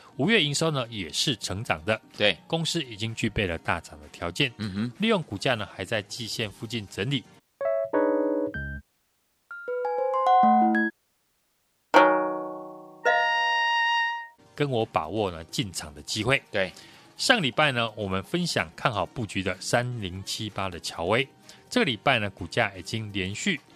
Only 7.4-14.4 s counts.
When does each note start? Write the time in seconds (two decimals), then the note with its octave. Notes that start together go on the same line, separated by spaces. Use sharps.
7.61 C#5 E5
7.93 D4 D#4 G#4 B4 C#5
8.54 C#2 G#3 G6
9.51 F6
9.68 B4
9.85 G#5
9.98 C5
10.14 C6
10.27 F#5
10.43 A3
10.62 E4
10.75 G#6
11.94 D#3 F#3 B4 G#5 A5
13.05 B4 D#5 F5 A#5